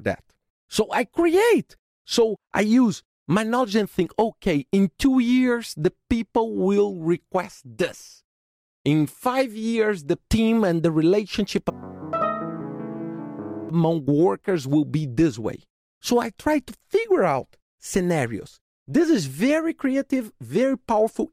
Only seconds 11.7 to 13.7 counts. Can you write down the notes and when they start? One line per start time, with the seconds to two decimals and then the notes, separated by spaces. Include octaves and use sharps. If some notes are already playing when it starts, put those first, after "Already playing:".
Already playing: F#2 C#3 B3
11.83 F#2
12.02 D#3
12.13 E5
12.21 A3 D#5
12.41 E3
12.60 C#3
12.80 A3
13.00 E3
13.19 D4
13.39 G#2